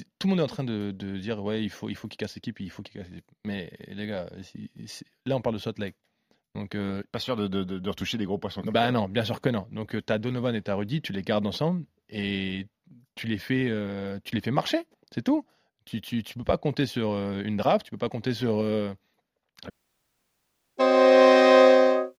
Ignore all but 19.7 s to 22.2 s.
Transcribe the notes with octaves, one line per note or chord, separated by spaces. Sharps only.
C4 F#4 C5 C#5 D#5